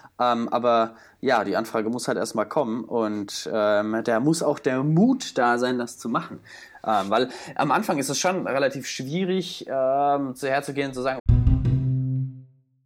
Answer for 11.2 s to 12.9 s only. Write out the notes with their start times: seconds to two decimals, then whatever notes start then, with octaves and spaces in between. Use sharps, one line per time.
11.29 B2
11.47 C3
11.65 C3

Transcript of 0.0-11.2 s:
Ähm, aber ja, die Anfrage muss halt erstmal kommen und ähm, da muss auch der Mut da sein, das zu machen. Ähm, weil am Anfang ist es schon relativ schwierig, ähm, zu herzugehen und zu sagen,